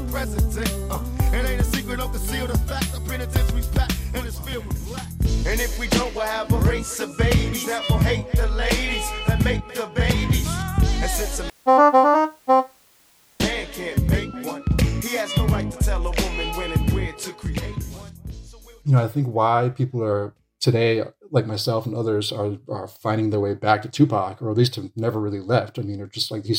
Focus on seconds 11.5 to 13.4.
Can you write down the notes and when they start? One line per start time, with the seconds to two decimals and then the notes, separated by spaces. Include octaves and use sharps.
11.67 C4
11.77 D4
11.93 C4
12.04 D4
12.13 D#4
12.48 C4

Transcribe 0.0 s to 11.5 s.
president. Uh, it ain't a secret, don't conceal the fact. The penitentiary's packed if we don't, we'll have a race of babies that will hate the ladies that make the babies. And since a